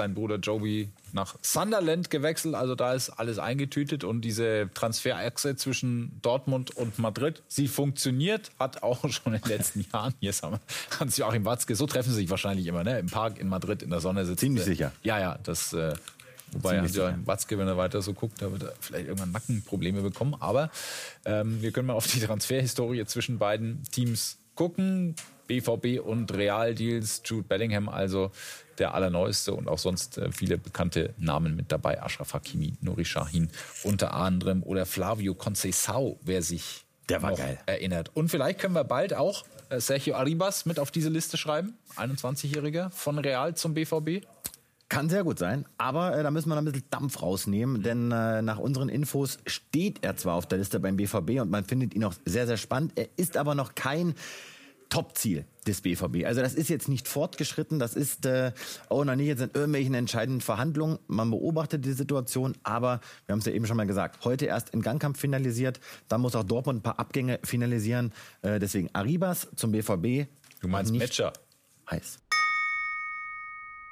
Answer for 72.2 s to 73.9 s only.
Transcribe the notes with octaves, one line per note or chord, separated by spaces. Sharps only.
D#6 A#6 C#7